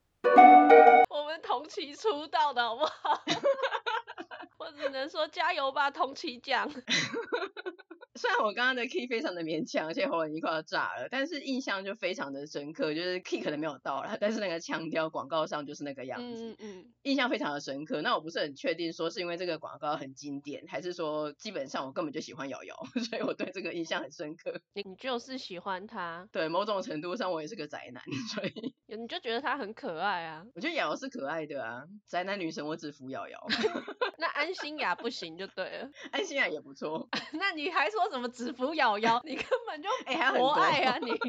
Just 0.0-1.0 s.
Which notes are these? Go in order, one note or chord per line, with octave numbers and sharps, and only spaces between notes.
F#4 B4 D5
D4 E5 F#5
A#4 D#5 F#5 G5
F#5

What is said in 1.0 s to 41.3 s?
我们同期出道的好不好？我只能说加油吧，同期酱。虽然我刚刚的 key 非常的勉强，而且喉咙已经快要炸了，但是印象就非常的深刻。就是 key 可能没有到了，但是那个腔调广告上就是那个样子，嗯嗯，印象非常的深刻。那我不是很确定说是因为这个广告很经典，还是说基本上我根本就喜欢瑶瑶，所以我对这个印象很深刻。你你就是喜欢他？对，某种程度上我也是个宅男，所以你就觉得他很可爱啊？我觉得瑶瑶是可爱的啊，宅男女神我只服瑶瑶。那安心雅不行就对了，安心雅也不错。那你还说什么只服瑶瑶？你根本就哎还博爱啊你！